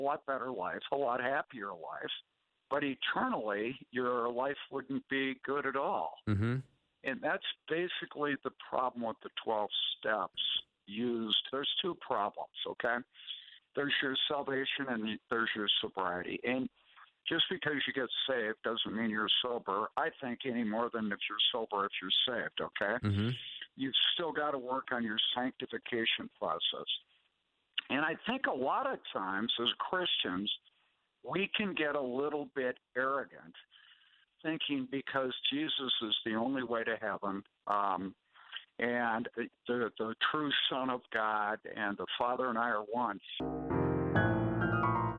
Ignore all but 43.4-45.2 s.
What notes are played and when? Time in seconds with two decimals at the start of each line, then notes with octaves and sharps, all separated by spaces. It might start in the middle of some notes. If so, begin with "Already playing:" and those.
Already playing: C2 C3 D#3 G3
43.70 F2 C3 D#3
44.15 A#1 A2 F3 F#6 G#6
44.61 A#1 A2 F3 F6 G6
44.72 D#6 F6
44.83 B5 C#6
44.95 A#5 C6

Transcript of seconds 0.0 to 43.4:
lot better life, a lot happier life, but eternally, your life wouldn't be good at all. Mm-hmm. And that's basically the problem with the 12 steps used. There's two problems, okay? There's your salvation and there's your sobriety. And just because you get saved doesn't mean you're sober, I think, any more than if you're sober if you're saved, okay? Mm-hmm. You've still got to work on your sanctification process. And I think a lot of times as Christians, we can get a little bit arrogant thinking because Jesus is the only way to heaven, um, and the, the the true Son of God and the Father and I are one,